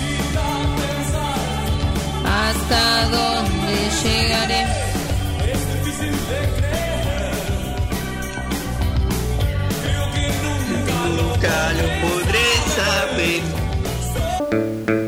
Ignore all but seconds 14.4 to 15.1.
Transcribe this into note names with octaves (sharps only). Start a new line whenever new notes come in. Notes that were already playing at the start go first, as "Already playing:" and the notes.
Already playing: D4
A2
A2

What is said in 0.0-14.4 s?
¿Hasta dónde llegaré? Nunca lo podré saber.